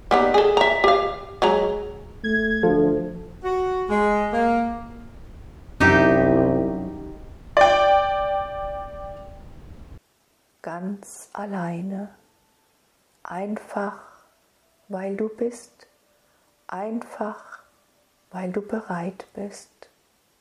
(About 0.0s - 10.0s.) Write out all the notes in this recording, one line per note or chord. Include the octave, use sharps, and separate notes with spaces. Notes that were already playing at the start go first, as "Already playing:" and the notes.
G3 B3 D#4
G#4 A4
E5 A#5
G4 F5
F#3 G#3 A#5
A3 G#6
D2 F3 A4
F#4
G#3
A#3
C2 F#2 E3 D#4 G4 E5
D5 G5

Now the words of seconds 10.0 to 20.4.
ganz alleine, einfach weil du bist, einfach weil du bereit bist.